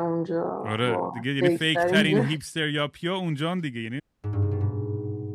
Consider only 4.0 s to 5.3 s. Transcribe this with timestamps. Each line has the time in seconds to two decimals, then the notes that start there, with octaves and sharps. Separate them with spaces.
4.24 G#2
4.33 G2
4.42 C3
4.51 B2
4.61 G#2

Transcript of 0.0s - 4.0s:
اونجا. آره دیگه یعنی فیک ترین. هیپستر یا پیا اونجا دیگه. یعنی